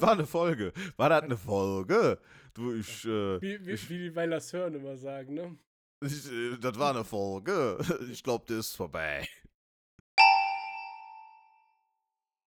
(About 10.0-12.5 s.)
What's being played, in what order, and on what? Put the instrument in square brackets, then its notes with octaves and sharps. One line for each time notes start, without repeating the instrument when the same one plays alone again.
[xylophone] G5 A5 A#5